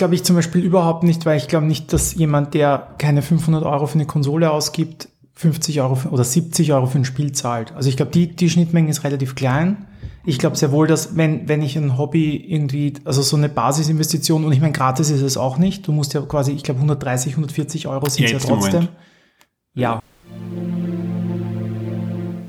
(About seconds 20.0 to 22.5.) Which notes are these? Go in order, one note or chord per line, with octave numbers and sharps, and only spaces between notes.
A2 F3 D5
E5
E5
D5